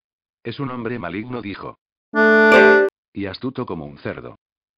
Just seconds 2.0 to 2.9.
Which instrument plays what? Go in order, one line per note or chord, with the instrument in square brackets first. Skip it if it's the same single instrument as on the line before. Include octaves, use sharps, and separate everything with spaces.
[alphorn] A3 [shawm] D4
[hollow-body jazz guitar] G4 C5 D5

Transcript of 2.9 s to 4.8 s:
Y astuto como un cerdo.